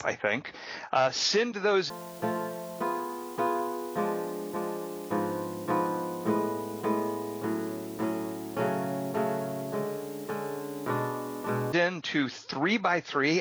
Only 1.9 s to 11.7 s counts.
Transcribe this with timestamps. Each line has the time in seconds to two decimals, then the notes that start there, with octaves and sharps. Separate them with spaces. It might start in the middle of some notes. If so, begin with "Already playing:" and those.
Already playing: F3 A3 F4
2.22 F3 A3 F4
2.80 B3 F4 G#4
3.38 B3 F4 G#4
3.96 F3 G#3 D4
4.53 F3 G#3 D4
5.10 G#2 F3 B3
5.68 G#2 F3 B3
6.25 A2 G#3 B3
6.83 A2 G#3 B3
7.41 A2 F#3 C#4
7.99 A2 F#3 C#4
8.57 C#3 F#3 A3 C#4
9.14 C#3 F#3 A3 C#4
9.72 D3 G#3 C#4
10.29 D3 G#3 C#4
10.86 B2 G#3 D4
11.44 B2 G#3 D4